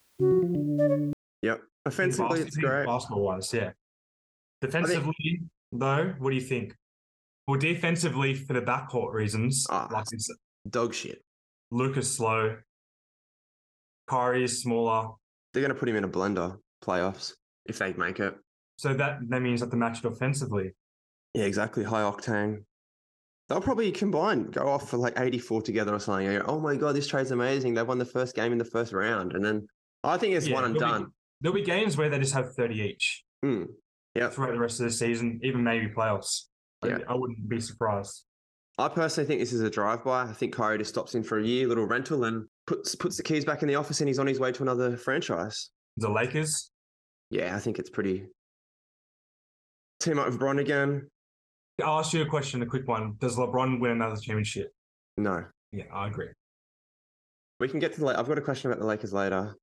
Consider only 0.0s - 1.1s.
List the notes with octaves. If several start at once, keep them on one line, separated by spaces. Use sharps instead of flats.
C#3 F#4
F3
F3
D3
D5
C#5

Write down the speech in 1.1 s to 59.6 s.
yep. Offensively, it's great. Basketball wise, yeah. Defensively, though, what do you think? Well, defensively, for the backcourt reasons, Ah. like it's Dog shit. Luka's slow. Kyrie is smaller. They're going to put him in a blender playoffs if they make it. So that, that means that the match it offensively. Yeah, exactly. High octane. They'll probably combine, go off for like 84 together or something. Go, oh my God, this trade's amazing. They won the first game in the first round. And then I think it's Yeah, one and there'll be- done. There'll be games where they just have 30 each Mm. Yep. throughout the rest of the season, even maybe playoffs. I- Yeah. I wouldn't be surprised. I personally think this is a drive by. I think Kyrie just stops in for a year, little rental, and puts puts the keys back in the office and he's on his way to another franchise. The Lakers, Yeah, I think it's pretty. Team up with LeBron again? I'll ask you a question, a quick one. Does LeBron win another championship? No. Yeah, I agree. We can get to the. I've got a question about the Lakers later.